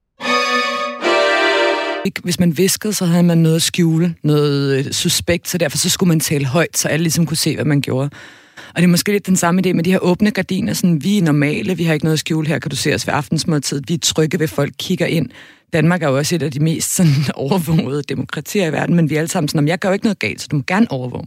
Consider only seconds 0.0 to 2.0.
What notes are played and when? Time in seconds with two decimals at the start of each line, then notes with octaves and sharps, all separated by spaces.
0.21 B3 C#5 D5 C#6 D#6
1.01 D#4 F4 G4 A#4 D5 E5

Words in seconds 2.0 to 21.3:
ikke, hvis man viskede, så havde man noget at skjule, noget øh, suspekt, så derfor så skulle man tale højt, så alle ligesom kunne se, hvad man gjorde. Og det er måske lidt den samme idé med de her åbne gardiner, sådan, vi er normale, vi har ikke noget at skjule, her kan du se os ved aftensmåltid, vi er trygge ved, folk kigger ind. Danmark er jo også et af de mest sådan, overvågede demokratier i verden, men vi er alle sammen sådan, jeg gør jo ikke noget galt, så du må gerne overvåge